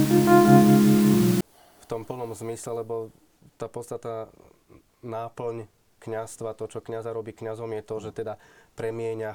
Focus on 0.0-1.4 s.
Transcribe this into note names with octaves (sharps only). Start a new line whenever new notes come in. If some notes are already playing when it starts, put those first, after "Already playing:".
Already playing: C#3 G#3 D#4
F4
F4
C#3 G#3 F4
B2 F#3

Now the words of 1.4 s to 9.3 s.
v tom plnom zmysle, lebo tá podstata náplň kňazstva, to, čo kňaza robí kňazom, je to, že teda premieňa